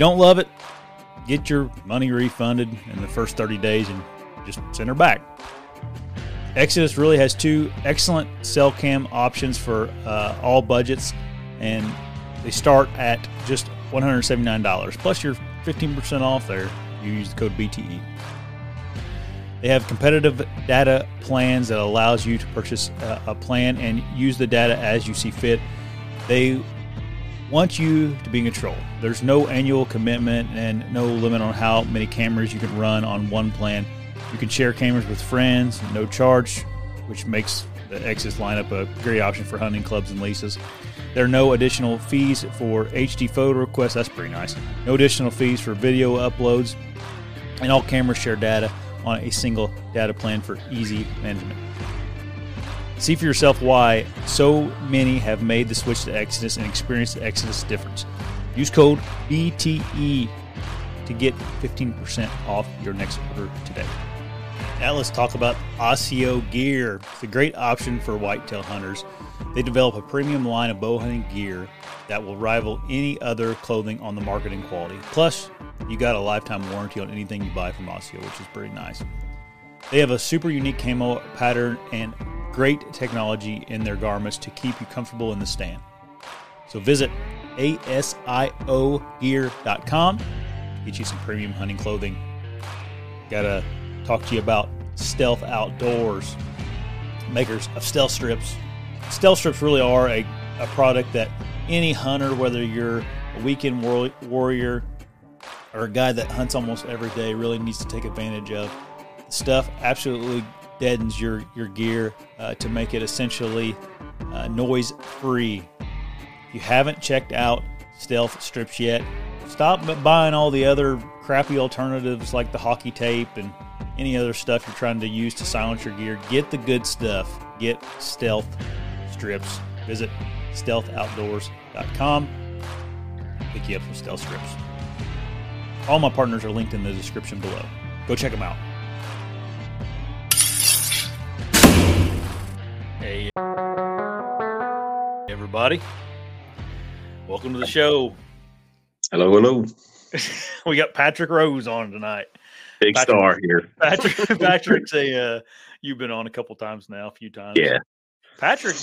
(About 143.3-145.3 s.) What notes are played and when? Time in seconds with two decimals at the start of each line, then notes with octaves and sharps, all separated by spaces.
143.36 F#3
143.57 F#3
143.77 F#3
143.98 G#3
144.19 B3
144.39 A3
144.60 B3